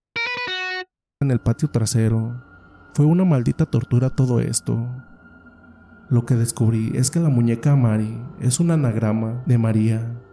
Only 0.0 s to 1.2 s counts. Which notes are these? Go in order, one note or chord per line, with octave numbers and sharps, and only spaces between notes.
A#4
B4
B4
F#4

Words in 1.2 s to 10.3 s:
en el patio trasero. Fue una maldita tortura todo esto. Lo que descubrí es que la muñeca Amari es un anagrama de María,